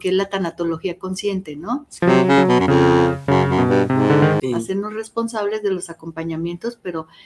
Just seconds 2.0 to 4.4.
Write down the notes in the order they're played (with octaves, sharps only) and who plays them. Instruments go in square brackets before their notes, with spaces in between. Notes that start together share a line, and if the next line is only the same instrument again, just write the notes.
[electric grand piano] F3
[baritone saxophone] C3 [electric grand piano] F#3
[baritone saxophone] C#3
[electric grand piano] F#3
[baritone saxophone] B2
F#2
[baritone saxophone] F2 [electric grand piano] C#3
[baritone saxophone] F#2 [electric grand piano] C#3
[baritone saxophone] F#2
[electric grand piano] B2
[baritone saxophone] G2
[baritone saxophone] G#2 [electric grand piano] C3
[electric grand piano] D3
D#3